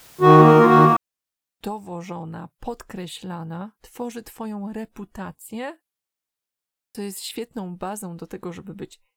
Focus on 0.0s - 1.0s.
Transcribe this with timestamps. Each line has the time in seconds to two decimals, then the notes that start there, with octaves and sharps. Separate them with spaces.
0.21 D#3 F#4
0.39 A#3
0.44 A#4
0.55 A#3
0.61 F4
0.66 F#4
0.71 D#3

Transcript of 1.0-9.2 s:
dowożona, podkreślana, tworzy Twoją reputację, to jest świetną bazą do tego, żeby być